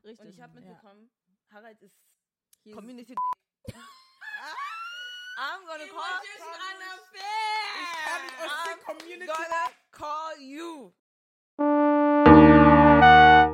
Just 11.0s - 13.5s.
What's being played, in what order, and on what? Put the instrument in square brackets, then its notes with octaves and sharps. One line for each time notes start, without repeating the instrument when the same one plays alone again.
[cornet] D4
[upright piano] D#2
[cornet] F#5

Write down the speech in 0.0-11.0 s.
Richtig. Und ich habe Ja. mitbekommen, Harald ist Hier ist- Community. I'm gonna call. Ich kann nicht aus der Community. gonna call you.